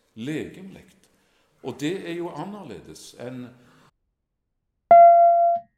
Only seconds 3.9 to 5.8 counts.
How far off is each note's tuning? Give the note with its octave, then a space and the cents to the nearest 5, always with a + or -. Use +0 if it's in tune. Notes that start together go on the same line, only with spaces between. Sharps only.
F5 -30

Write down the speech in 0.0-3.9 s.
legemlig. Og det er jo annerledes enn